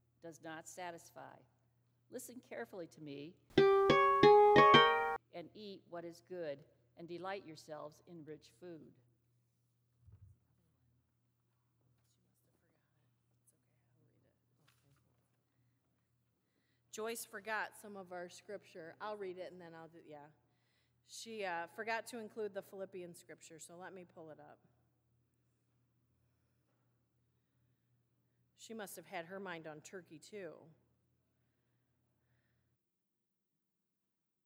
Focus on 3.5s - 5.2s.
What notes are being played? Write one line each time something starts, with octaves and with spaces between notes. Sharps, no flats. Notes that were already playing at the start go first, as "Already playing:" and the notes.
G4
C#5
G#4
C#5 D#5
A#4 G5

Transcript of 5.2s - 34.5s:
and eat what is good, and delight yourselves in rich food. Joyce forgot some of our scripture. I'll read it and then I'll do, yeah. She uh, forgot to include the Philippian scripture, so let me pull it up. She must have had her mind on turkey too.